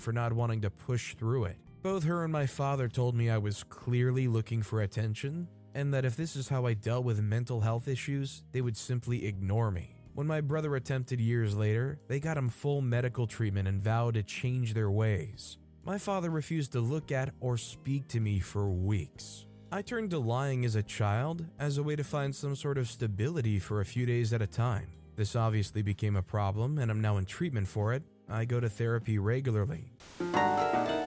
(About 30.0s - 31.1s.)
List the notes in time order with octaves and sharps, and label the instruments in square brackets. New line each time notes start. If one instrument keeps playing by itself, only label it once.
[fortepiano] F3
[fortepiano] G#1 G#2 G3 [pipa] D3 A#5 [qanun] F#4
[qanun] G#4 A#4 E5 [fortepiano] E6
[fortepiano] A#2 D#4 F#5
[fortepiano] A#3 D#4 E4 [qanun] F#5 A5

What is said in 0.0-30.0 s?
for not wanting to push through it. Both her and my father told me I was clearly looking for attention, and that if this is how I dealt with mental health issues, they would simply ignore me. When my brother attempted years later, they got him full medical treatment and vowed to change their ways. My father refused to look at or speak to me for weeks. I turned to lying as a child as a way to find some sort of stability for a few days at a time. This obviously became a problem, and I'm now in treatment for it. I go to therapy regularly.